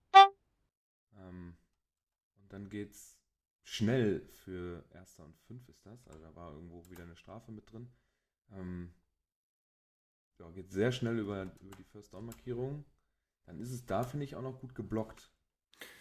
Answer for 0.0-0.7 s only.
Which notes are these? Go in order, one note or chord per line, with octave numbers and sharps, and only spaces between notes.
G4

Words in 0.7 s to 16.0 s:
Ähm, und dann geht's schnell für Erster und Fünf ist das. Also da war irgendwo wieder eine Strafe mit drin. Ähm, ja, geht sehr schnell über, über die First Down Markierung. Dann ist es da, finde ich, auch noch gut geblockt.